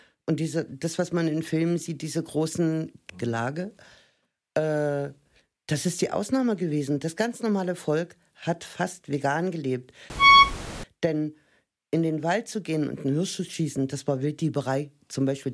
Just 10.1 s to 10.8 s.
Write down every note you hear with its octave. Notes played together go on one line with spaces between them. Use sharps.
C#6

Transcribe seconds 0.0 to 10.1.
Und diese, das, was man in Filmen sieht, diese großen Gelage, äh, das ist die Ausnahme gewesen. Das ganz normale Volk hat fast vegan gelebt.